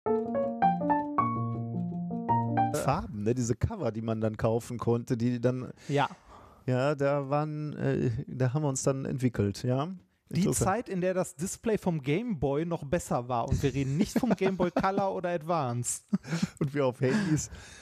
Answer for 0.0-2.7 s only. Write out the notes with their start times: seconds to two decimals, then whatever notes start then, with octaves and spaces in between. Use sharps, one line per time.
0.06 A#3 A4
0.26 A#3
0.35 C#5
0.43 A#3
0.62 F3 G5
0.81 D4
0.90 A5
1.00 D4
1.18 A#2 C#6
1.36 A#2
1.55 A#2
1.74 F3
1.92 F3
2.11 A#3
2.29 A#2 A#5
2.48 D4
2.57 G5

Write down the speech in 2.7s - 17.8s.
äh, Farben, ne? diese Cover, die man dann kaufen konnte, die dann... Ja. Ja, da waren, äh, da haben wir uns dann entwickelt, ja. Die Zeit, in der das Display vom Game Boy noch besser war. Und wir reden nicht vom Game Boy Color oder Advance. Und wir auf Handys